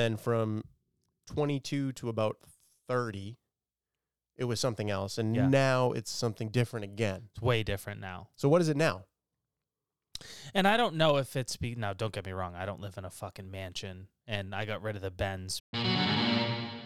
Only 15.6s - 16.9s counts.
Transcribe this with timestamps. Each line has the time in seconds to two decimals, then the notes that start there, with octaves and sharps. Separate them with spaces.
15.74 A#2
15.84 F#3
15.95 D3
16.06 G#2
16.16 A#2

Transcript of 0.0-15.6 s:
then from 22 to about 30, it was something else, and Yeah. now it's something different again. It's way different now. So what is it now? And I don't know if it's be now. Don't get me wrong. I don't live in a fucking mansion, and I got rid of the Benz